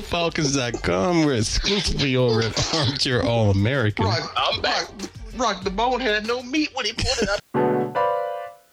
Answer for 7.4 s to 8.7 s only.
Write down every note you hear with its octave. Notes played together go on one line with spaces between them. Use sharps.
B2 D3 F#3 G#3 A3 B3
B4 C5 D5 F5 B5